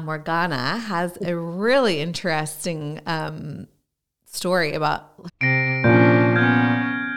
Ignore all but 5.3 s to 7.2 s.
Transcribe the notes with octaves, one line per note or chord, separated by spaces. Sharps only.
C3 A#6 C7 D7
A#2 F3 C#4 D4 G6 D7
B3 C#4 F6 G6 G#6